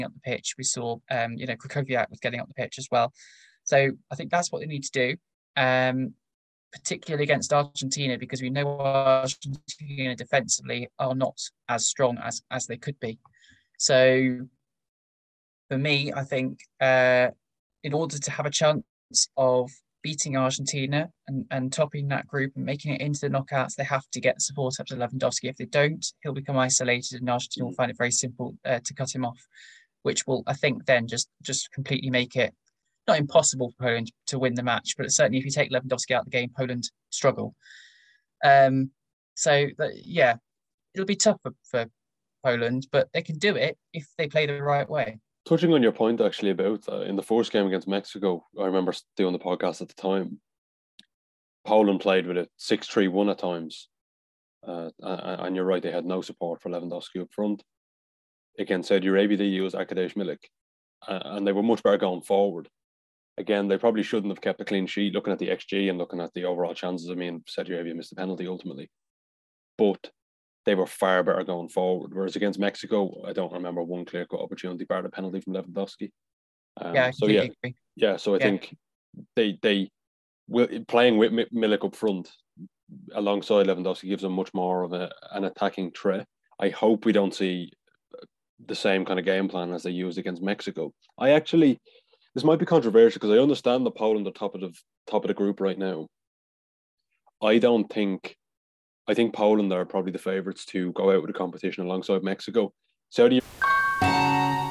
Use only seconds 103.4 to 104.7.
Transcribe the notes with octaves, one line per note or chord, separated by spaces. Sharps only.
C#6 G6
C#3 F#4 F#5 A5 A#5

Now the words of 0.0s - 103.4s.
up the pitch. We saw, um, you know, Krychowiak was getting up the pitch as well. So I think that's what they need to do, um, particularly against Argentina, because we know Argentina defensively are not as strong as as they could be. So for me, I think uh, in order to have a chance of beating Argentina and, and topping that group and making it into the knockouts, they have to get support up to Lewandowski. If they don't, he'll become isolated and Argentina will find it very simple uh, to cut him off, which will, I think, then just just completely make it not impossible for Poland to win the match, but certainly if you take Lewandowski out of the game, Poland struggle. Um, so that, yeah, it'll be tough for, for Poland, but they can do it if they play the right way. Touching on your point actually about uh, in the first game against Mexico, I remember doing the podcast at the time. Poland played with a 6 3 1 at times. Uh, and you're right, they had no support for Lewandowski up front. Against Saudi Arabia, they used Arkadiusz Milik, uh, and they were much better going forward. Again, they probably shouldn't have kept a clean sheet looking at the XG and looking at the overall chances. I mean, Saudi Arabia missed the penalty ultimately. But they were far better going forward. Whereas against Mexico, I don't remember one clear cut opportunity bar the penalty from Lewandowski. Um, yeah, so yeah, agree. yeah. So I yeah. think they they will playing with Milik up front alongside Lewandowski gives them much more of a, an attacking threat. I hope we don't see the same kind of game plan as they used against Mexico. I actually this might be controversial because I understand the Poland are top of the top of the group right now. I don't think I think Poland are probably the favourites to go out with the competition alongside Mexico. Saudi